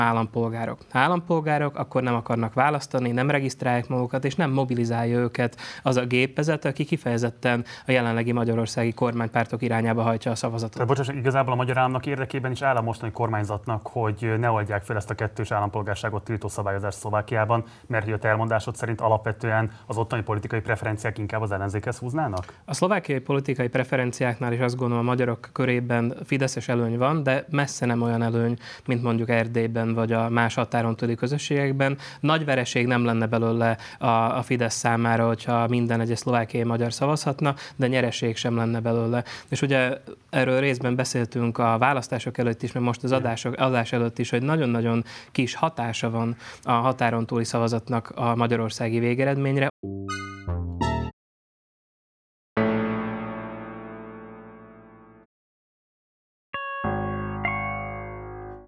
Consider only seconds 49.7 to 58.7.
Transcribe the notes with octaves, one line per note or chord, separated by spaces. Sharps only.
G2
D#6 F#6 C7
F2
D#1 E5 A5 A#5
A#1 A2 A3 C#5 B6
C#5
G#1
F5 C#6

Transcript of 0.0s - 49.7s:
állampolgárok. Ha állampolgárok, akkor nem akarnak választani, nem regisztrálják magukat, és nem mobilizálja őket az a gépezet, aki kifejezetten a jelenlegi magyarországi kormánypártok irányába hajtja a szavazatot. Tehát bocsánat, igazából a magyar államnak érdekében is áll a mostani kormányzatnak, hogy ne oldják fel ezt a kettős állampolgárságot tiltó szabályozást Szlovákiában, mert hogy a te elmondásod szerint alapvetően az ottani politikai preferenciák inkább az ellenzékhez húznának? A szlovákiai politikai preferenciáknál is azt gondolom a magyarok körében fideszes előny van, de messze nem olyan előny, mint mondjuk Erdélyben vagy a más határon túli közösségekben. Nagy vereség nem lenne belőle a, a Fidesz számára, hogyha minden egyes szlovákiai magyar szavazhatna, de nyereség sem lenne belőle. És ugye erről részben beszéltünk a választások előtt is, mert most az adások, adás előtt is, hogy nagyon-nagyon kis hatása van a határon túli szavazatnak a magyarországi végeredményre.